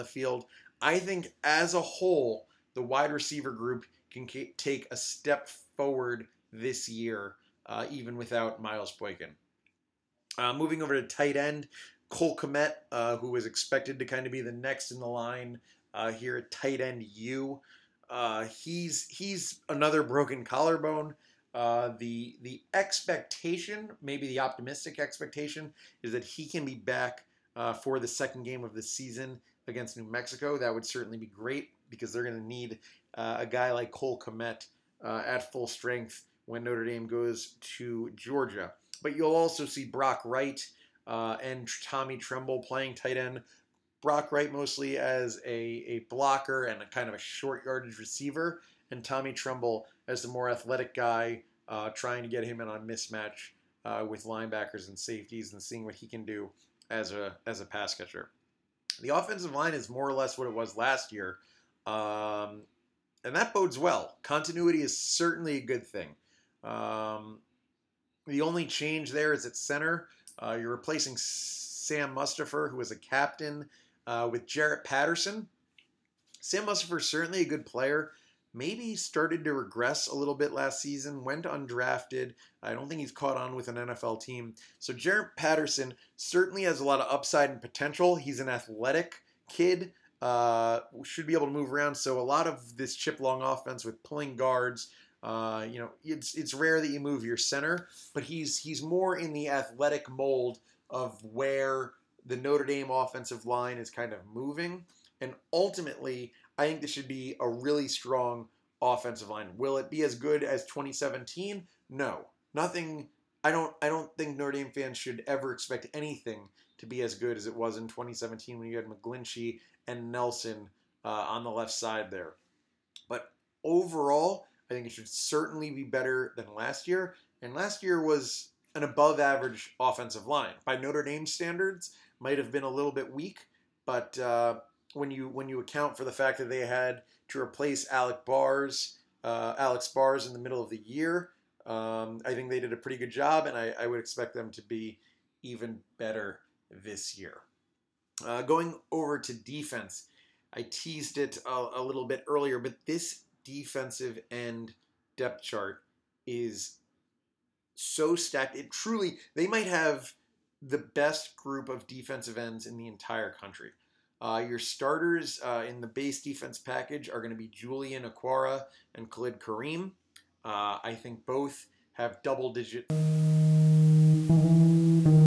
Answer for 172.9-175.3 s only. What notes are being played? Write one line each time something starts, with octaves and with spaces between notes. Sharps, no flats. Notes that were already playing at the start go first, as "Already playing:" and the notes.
Already playing: D#3
E3
D#3
E3
D#3